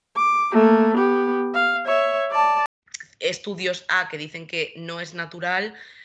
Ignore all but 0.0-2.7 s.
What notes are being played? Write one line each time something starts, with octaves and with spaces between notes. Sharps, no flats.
D6
A3 A#3
B3 G4
F5
C#5 E5
D5 A5